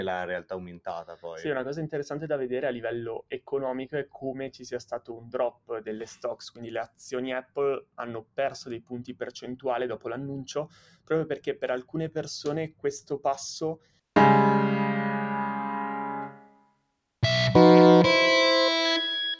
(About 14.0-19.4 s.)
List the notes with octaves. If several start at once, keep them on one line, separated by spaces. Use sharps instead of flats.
C#3 G3 G#3 G#4
B1 E5
F3 D#4 F#4 B4
E4 C5
G#6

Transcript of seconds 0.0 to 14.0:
la realtà aumentata poi. Sì, una cosa interessante da vedere a livello economico è come ci sia stato un drop delle stocks, quindi le azioni Apple hanno perso dei punti percentuali dopo l'annuncio, proprio perché per alcune persone questo passo